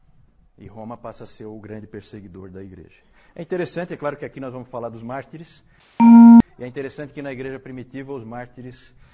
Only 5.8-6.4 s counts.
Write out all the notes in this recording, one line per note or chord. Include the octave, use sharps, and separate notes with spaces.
A#3